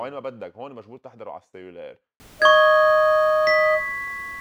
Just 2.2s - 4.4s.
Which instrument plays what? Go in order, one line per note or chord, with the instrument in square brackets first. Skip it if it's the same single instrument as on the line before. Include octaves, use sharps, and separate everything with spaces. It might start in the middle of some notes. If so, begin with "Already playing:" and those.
[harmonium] D#5 [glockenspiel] C#6 G#6
[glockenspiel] B6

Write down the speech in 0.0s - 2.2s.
على وين ما بدك. هون مجبور تحضره على ال cellular